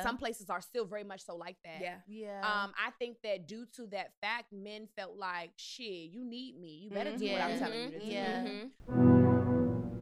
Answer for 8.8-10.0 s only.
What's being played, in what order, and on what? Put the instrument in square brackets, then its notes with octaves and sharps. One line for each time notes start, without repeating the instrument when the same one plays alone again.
[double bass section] G2 B2 E3 F#3 B3
A#2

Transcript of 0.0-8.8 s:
And some places are still very much so like that. yeah, Yeah. Um, I think that due to that fact, men felt like, shit, you need me. You better do what I'm telling you to do. Mm-hmm. Yeah. Mhm.